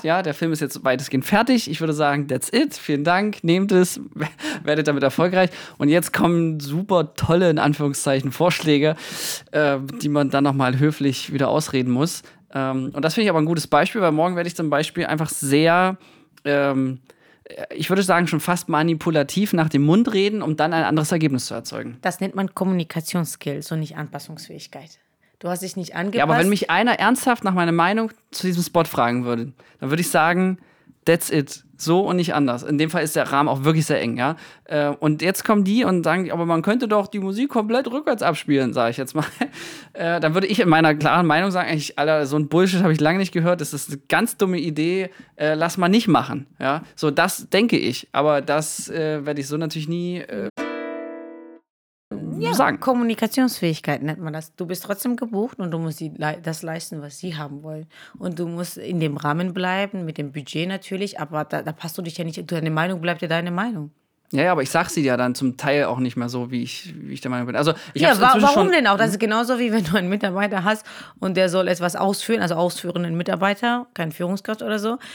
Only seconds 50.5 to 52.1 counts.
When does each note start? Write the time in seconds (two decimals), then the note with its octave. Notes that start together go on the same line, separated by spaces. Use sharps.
50.57 B3 D4 E4 A#4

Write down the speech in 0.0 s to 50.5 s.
Ja, der Film ist jetzt weitestgehend fertig. Ich würde sagen, that's it. Vielen Dank. Nehmt es, werdet damit erfolgreich. Und jetzt kommen super tolle, in Anführungszeichen, Vorschläge, äh, die man dann nochmal höflich wieder ausreden muss. Ähm, und das finde ich aber ein gutes Beispiel, weil morgen werde ich zum Beispiel einfach sehr. Ähm, ich würde sagen, schon fast manipulativ nach dem Mund reden, um dann ein anderes Ergebnis zu erzeugen. Das nennt man Kommunikationsskills und nicht Anpassungsfähigkeit. Du hast dich nicht angepasst. Ja, aber wenn mich einer ernsthaft nach meiner Meinung zu diesem Spot fragen würde, dann würde ich sagen, that's it. So und nicht anders. In dem Fall ist der Rahmen auch wirklich sehr eng, ja. Äh, und jetzt kommen die und sagen, aber man könnte doch die Musik komplett rückwärts abspielen, sage ich jetzt mal. Äh, dann würde ich in meiner klaren Meinung sagen, eigentlich, Alter, so ein Bullshit habe ich lange nicht gehört. Das ist eine ganz dumme Idee. Äh, lass mal nicht machen, ja. So, das denke ich. Aber das äh, werde ich so natürlich nie